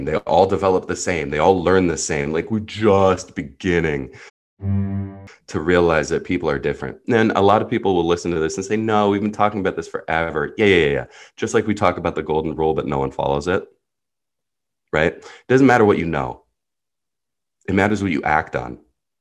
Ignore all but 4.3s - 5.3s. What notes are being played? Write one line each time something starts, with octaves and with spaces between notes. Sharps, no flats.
G2